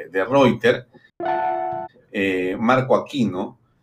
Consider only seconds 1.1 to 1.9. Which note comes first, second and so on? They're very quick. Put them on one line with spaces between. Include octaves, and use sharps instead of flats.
F4 E5 F#5 A5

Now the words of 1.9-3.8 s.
eh, Marco Aquino,